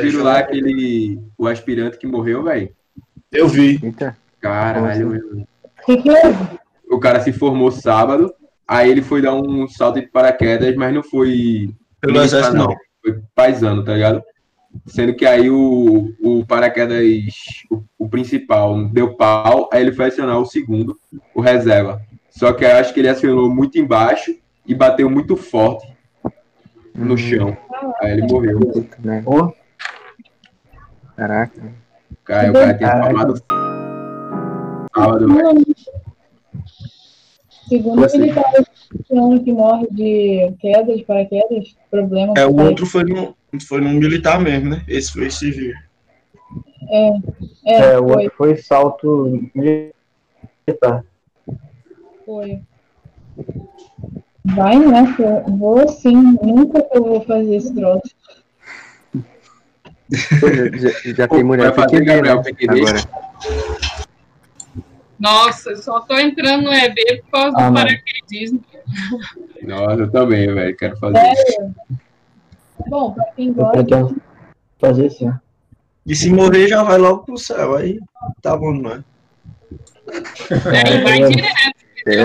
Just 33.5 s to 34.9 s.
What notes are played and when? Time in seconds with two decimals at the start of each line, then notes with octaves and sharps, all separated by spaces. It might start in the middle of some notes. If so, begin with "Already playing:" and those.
Already playing: C#3 F#3 A#3 D#4 D#6
34.30 F#2 C#3 E3 G3 B3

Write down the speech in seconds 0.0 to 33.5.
é, viram lá aquele. O aspirante que morreu, velho? Eu vi. Eita. Caralho, meu. o que que é? O cara se formou sábado, aí ele foi dar um salto de paraquedas, mas não foi. Pelo militar, exército, não. Foi paisano, tá ligado? Sendo que aí o, o paraquedas, o, o principal, deu pau, aí ele foi acionar o segundo, o reserva. Só que eu acho que ele acionou muito embaixo e bateu muito forte no chão. Aí ele morreu. Pô, Caraca. Cara, o cara tinha formado